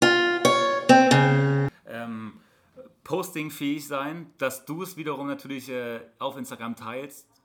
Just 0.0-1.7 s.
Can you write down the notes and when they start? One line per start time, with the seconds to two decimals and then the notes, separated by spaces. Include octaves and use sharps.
0.02 F4
0.45 C#5
0.89 C4
1.11 C#3